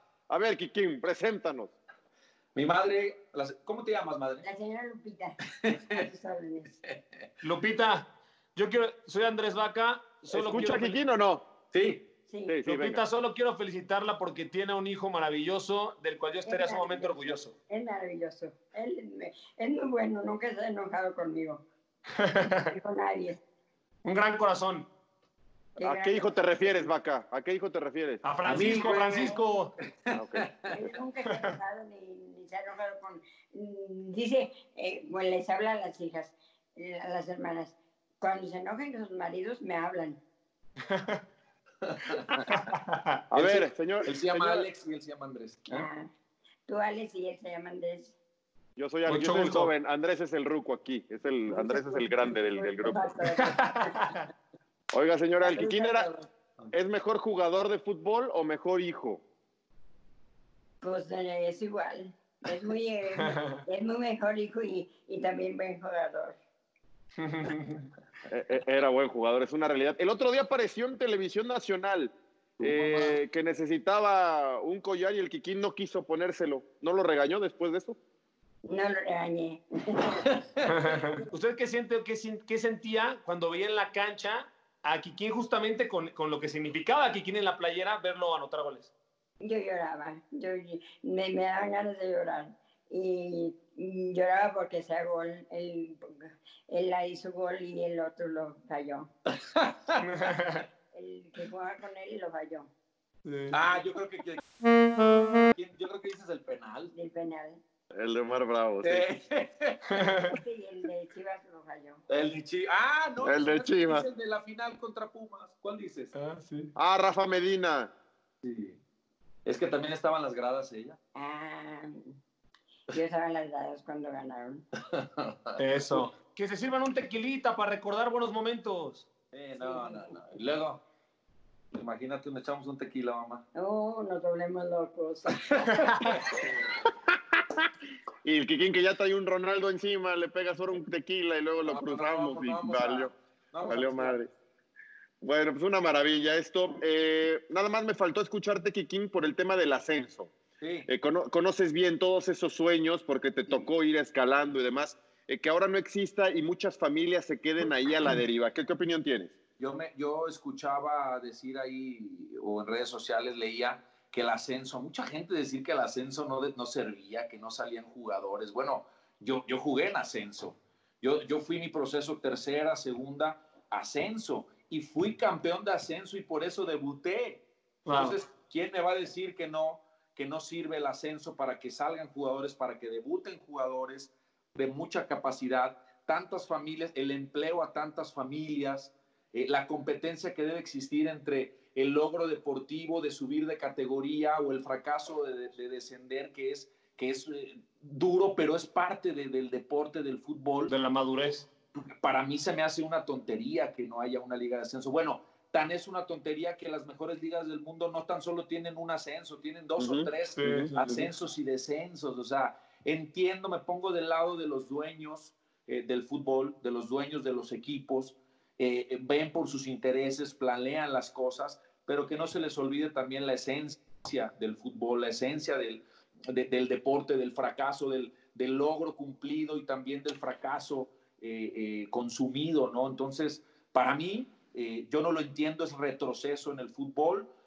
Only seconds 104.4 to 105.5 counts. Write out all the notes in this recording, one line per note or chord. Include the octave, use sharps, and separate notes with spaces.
A#3
A3
A#3